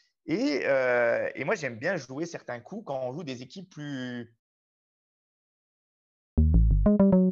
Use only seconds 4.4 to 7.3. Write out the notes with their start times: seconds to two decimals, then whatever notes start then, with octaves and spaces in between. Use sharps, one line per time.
6.38 D#2
6.54 A1
6.71 G1
6.86 G#3
7.00 G3
7.12 F#3